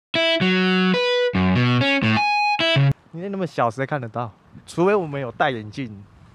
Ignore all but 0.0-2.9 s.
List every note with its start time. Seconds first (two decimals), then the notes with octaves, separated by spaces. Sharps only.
0.15 E4
0.41 F#3
0.94 B4
1.35 F#2
1.55 B2
1.81 C#4
2.03 A2
2.17 G#5
2.60 E4
2.76 C#3